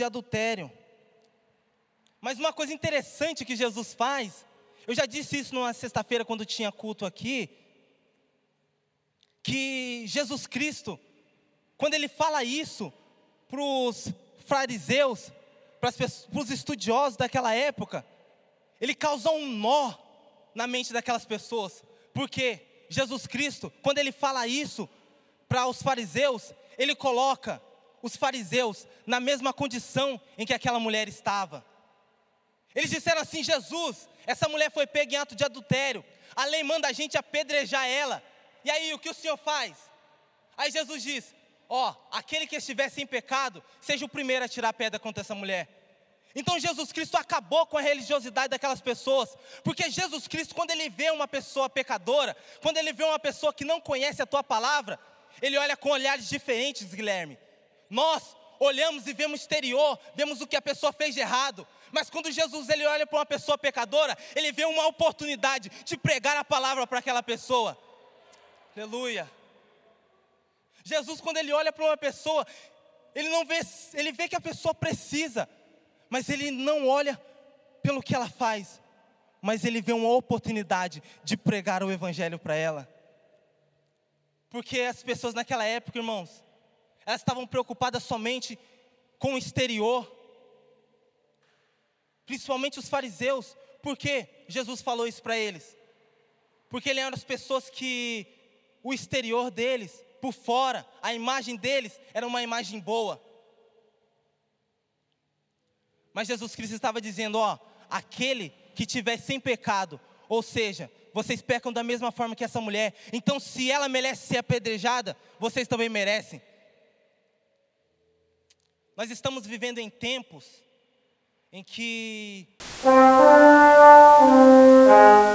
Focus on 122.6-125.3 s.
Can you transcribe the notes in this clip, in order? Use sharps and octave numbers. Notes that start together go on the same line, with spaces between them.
C4
D4
C4
G#3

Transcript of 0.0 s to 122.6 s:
adultério. Mas uma coisa interessante que Jesus faz, eu já disse isso numa sexta-feira quando tinha culto aqui, que Jesus Cristo, quando ele fala isso para os fariseus, para os estudiosos daquela época, ele causa um nó na mente daquelas pessoas, porque Jesus Cristo, quando ele fala isso para os fariseus, ele coloca os fariseus na mesma condição em que aquela mulher estava. Eles disseram assim: Jesus, essa mulher foi pega em ato de adultério, a lei manda a gente apedrejar ela. E aí, o que o Senhor faz? Aí Jesus diz: Ó, aquele que estiver sem pecado, seja o primeiro a tirar a pedra contra essa mulher. Então Jesus Cristo acabou com a religiosidade daquelas pessoas, porque Jesus Cristo, quando ele vê uma pessoa pecadora, quando ele vê uma pessoa que não conhece a tua palavra, ele olha com olhares diferentes, Guilherme. Nós olhamos e vemos exterior, vemos o que a pessoa fez de errado, mas quando Jesus ele olha para uma pessoa pecadora, ele vê uma oportunidade de pregar a palavra para aquela pessoa. Aleluia. Jesus quando ele olha para uma pessoa, ele não vê, ele vê que a pessoa precisa, mas ele não olha pelo que ela faz, mas ele vê uma oportunidade de pregar o evangelho para ela. Porque as pessoas naquela época, irmãos, elas estavam preocupadas somente com o exterior, principalmente os fariseus. Por que Jesus falou isso para eles? Porque ele eram as pessoas que o exterior deles, por fora, a imagem deles era uma imagem boa. Mas Jesus Cristo estava dizendo: ó, aquele que tiver sem pecado, ou seja, vocês pecam da mesma forma que essa mulher, então se ela merece ser apedrejada, vocês também merecem. Nós estamos vivendo em tempos em que